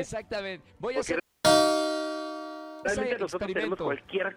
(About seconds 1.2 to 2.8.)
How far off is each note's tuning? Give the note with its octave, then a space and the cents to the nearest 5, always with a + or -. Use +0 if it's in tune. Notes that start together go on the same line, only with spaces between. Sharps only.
D#4 +0 G4 -45 F5 +0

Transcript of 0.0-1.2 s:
Exactamente. Voy a Porque hacer